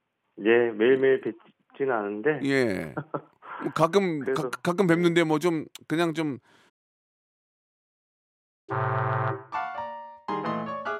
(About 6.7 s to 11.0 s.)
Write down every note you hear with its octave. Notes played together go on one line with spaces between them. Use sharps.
A2 C3
F5 F#5 A5 B5 C#6 D6
D5 A#5
D#3 G3 G#4 A#5 C6
A#2 E3 A3 D#5 C6
C#5 D5 C#6
G#4 E5 D6 F6 F#6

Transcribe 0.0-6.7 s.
예, 매일매일 뵙지는 않은데. 예. 뭐 가끔 그래서- 가, 가끔 뵙는데 뭐 좀 그냥 좀